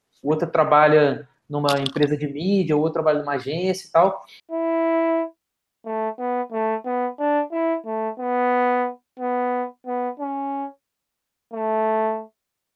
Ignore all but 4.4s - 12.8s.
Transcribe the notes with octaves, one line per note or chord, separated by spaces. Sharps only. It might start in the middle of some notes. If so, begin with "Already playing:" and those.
E4
A3
B3
A3
B3
D4
E4
A3
B3
B3
B3
C#4
A3